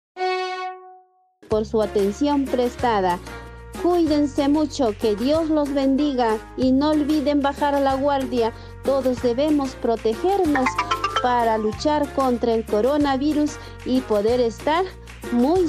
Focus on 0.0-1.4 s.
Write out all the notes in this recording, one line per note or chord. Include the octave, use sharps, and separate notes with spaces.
F#4